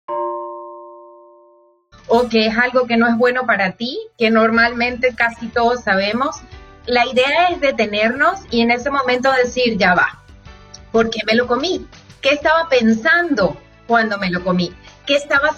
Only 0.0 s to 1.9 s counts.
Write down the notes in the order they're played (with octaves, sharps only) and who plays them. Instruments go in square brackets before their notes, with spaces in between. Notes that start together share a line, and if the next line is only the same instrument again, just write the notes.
[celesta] F4 D5 A#5 C6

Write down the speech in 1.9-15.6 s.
o que es algo que no es bueno para ti, que normalmente casi todos sabemos, la idea es detenernos y en ese momento decir, ya va, ¿por qué me lo comí? ¿Qué estaba pensando cuando me lo comí? ¿Qué estaba